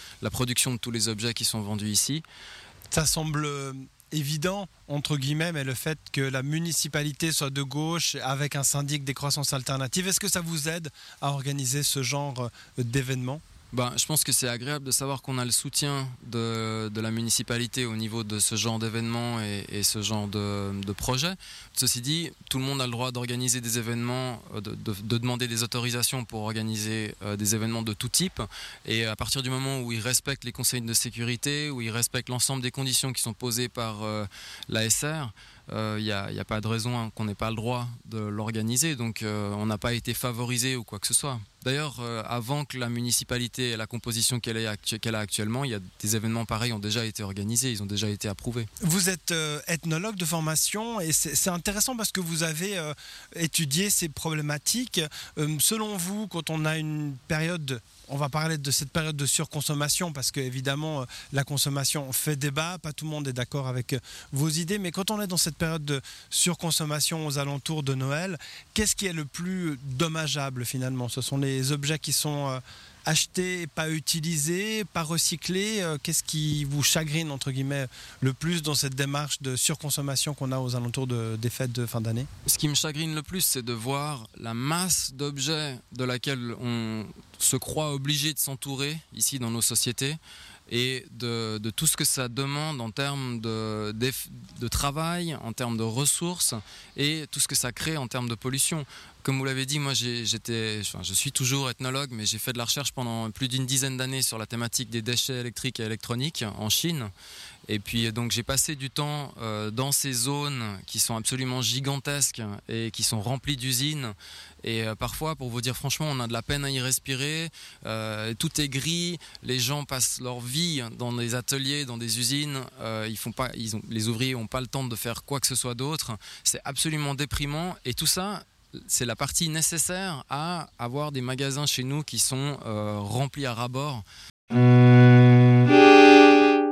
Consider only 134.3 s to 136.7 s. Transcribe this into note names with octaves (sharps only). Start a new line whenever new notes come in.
B2
D4 G4 G#4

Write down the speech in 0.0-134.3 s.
la production de tous les objets qui sont vendus ici. Ça semble évident, entre guillemets, mais le fait que la municipalité soit de gauche avec un syndic des croissances alternatives, est-ce que ça vous aide à organiser ce genre d'événements ben, je pense que c'est agréable de savoir qu'on a le soutien de, de, la municipalité au niveau de ce genre d'événements et, ce genre de, de projet. Ceci dit, tout le monde a le droit d'organiser des événements, euh, de, de, demander des autorisations pour organiser euh, des événements de tout type. Et à partir du moment où ils respectent les conseils de sécurité, où ils respectent l'ensemble des conditions qui sont posées par euh, l'ASR, il euh, n'y a, pas de raison qu'on n'ait pas le droit de l'organiser. Donc euh, on n'a pas été favorisé ou quoi que ce soit. D'ailleurs, euh, avant que la municipalité ait la composition qu'elle a actuellement, il y a des événements pareils ont déjà été organisés, ils ont déjà été approuvés. Vous êtes ethnologue de formation et c'est intéressant parce que vous avez étudié ces problématiques. selon vous, quand on a une période on va parler de cette période de surconsommation parce que évidemment euh, la consommation fait débat, pas tout le monde est d'accord avec euh, vos idées, mais quand on est dans cette période de surconsommation aux alentours de Noël, qu'est-ce qui est le plus dommageable finalement? Ce sont les objets qui sont euh, acheté, pas utilisé, pas recyclé euh, Qu'est-ce qui vous chagrine, entre guillemets, le plus dans cette démarche de surconsommation qu'on a aux alentours de, des fêtes de fin d'année? Ce qui me chagrine le plus, c'est de voir la masse d'objets de laquelle on se croit obligé de s'entourer ici dans nos sociétés et de, tout ce que ça demande en termes de, travail, en termes de ressources et tout ce que ça crée en termes de pollution. Comme vous l'avez dit, moi j'étais, je suis toujours ethnologue, mais j'ai fait de la recherche pendant plus d'une dizaine d'années sur la thématique des déchets électriques et électroniques en Chine. Et puis donc j'ai passé du temps euh, dans ces zones qui sont absolument gigantesques et qui sont remplies d'usines. Et euh, parfois, pour vous dire franchement, on a de la peine à y respirer. Euh, tout est gris. Les gens passent leur vie dans des ateliers, dans des usines. ils font pas, ils ont, les ouvriers n'ont pas le temps de faire quoi que ce soit d'autre. C'est absolument déprimant. Et tout ça, c'est la partie nécessaire à avoir des magasins chez nous qui sont remplis à ras-bord